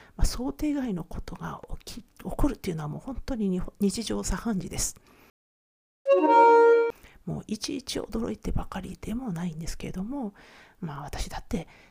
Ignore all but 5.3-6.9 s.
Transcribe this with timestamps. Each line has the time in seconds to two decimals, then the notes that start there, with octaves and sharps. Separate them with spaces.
6.08 C#5
6.14 F#4
6.20 D#4
6.27 A#4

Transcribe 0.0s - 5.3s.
ま、想定外のことが起き起こるっていうのはもう本当に日常茶飯事です。